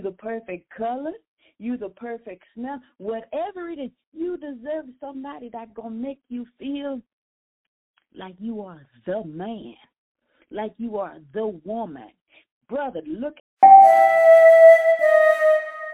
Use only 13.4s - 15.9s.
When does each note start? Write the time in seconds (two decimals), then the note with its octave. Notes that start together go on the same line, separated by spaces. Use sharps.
13.63 G5
13.83 E5
15.00 D#5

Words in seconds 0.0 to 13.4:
the perfect color. You the perfect smell. Whatever it is, you deserve somebody that gonna make you feel like you are the man, like you are the woman, brother look